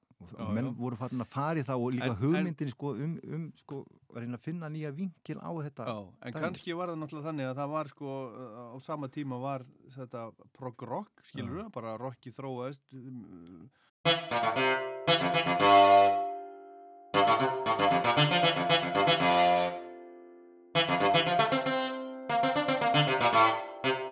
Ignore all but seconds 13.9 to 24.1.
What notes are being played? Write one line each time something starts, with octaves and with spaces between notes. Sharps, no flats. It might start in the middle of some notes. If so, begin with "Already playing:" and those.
E3
A#2
A2
C3
E3
F2
E3
F2
G2
G2
A2
C3
A2
G2
F2
A#2
D3
F3
E3
F2
E3
F2
G2
E3
F2
E3
F2
G2
E3
F3
A3
C4
C4
A#3
C4
D4
C4
A#3
D3
C3
A#2
A2
C3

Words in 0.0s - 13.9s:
og Já, menn já. voru farin að fari þá og líka En- en- hugmyndin, sko, um, um sko, að reyna að finna nýja vinkil á þetta Já, en dæmi, kannski var það náttúrulega þannig að það var sko á sama tíma var þetta prog-rock, skilur við, bara rocki þróaðist um,